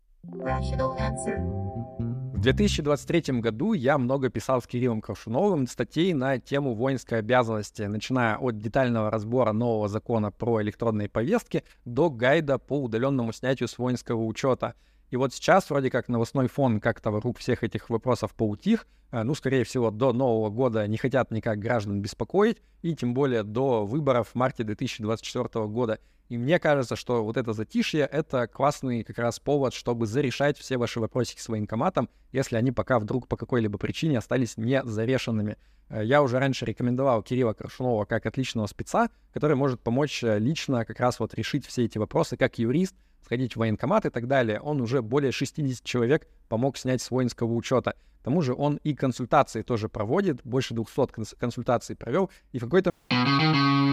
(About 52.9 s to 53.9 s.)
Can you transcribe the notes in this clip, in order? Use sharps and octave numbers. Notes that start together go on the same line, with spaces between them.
B2
C#3
D#3
C#3